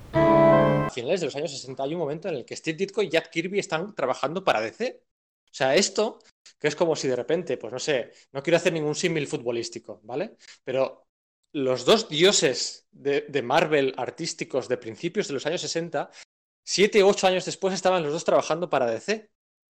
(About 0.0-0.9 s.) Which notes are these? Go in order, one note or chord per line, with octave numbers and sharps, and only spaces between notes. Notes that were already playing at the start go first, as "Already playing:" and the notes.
D2 D3 G#3 A3 E4
C5